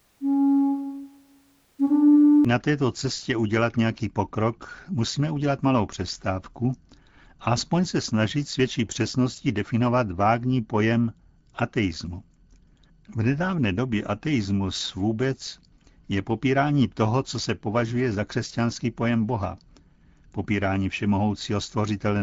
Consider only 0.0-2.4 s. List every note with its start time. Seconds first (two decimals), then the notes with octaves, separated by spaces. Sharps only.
0.22 C#4
1.80 C#4
1.88 D4